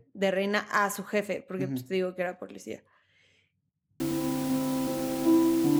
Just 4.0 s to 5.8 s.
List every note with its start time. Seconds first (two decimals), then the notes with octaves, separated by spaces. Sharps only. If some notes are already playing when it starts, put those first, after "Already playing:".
Already playing: D3 C4 E4
4.11 C4
4.49 C4
4.87 C4
5.25 E4
5.64 D3